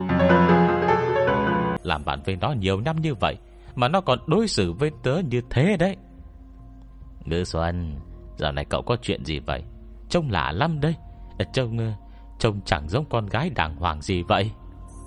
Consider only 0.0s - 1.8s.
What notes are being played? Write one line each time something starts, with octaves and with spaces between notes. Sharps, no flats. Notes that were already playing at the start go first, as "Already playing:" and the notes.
Already playing: F#2
F2
C#5
F3 B4
F3 G#4
F3
G#4
B2 A4
B2
C#5
C#2 B4
F3 B4